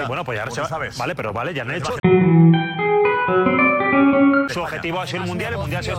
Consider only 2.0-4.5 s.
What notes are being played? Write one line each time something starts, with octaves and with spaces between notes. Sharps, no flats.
F#3
E3
G5
G#4
B4
F#3
C4
D5
G4
C#4
C#4
F6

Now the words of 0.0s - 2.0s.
sí, bueno, pues ya ahora ¿Cómo se tú va- sabes? Vale, pero vale, ya han hecho.